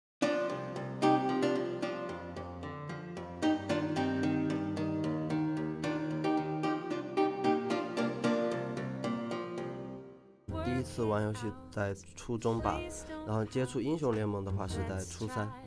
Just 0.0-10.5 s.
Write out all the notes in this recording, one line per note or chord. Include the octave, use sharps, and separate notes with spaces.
F3 D4 F4
C2
C2
C3 D#4 G4
F3
D4 F4
C2
F3 D4 F4
F2
F2
D3
F3
F2
G2 D#4 G4
D#3 D4 F4
G2 C4 D#4
D#3
G2
D#3
D#2
D#3
D#2
D#3 D4 F4
D#2
D#4 G4
D#3
F3 D#4 G4
C2 D4 F4
C2 D#4 G4
A#2 D#4 G4
F3 D4 F4
C2 A#3 D4
F3 A#3 D4
C2
C2
A#2
F3
C2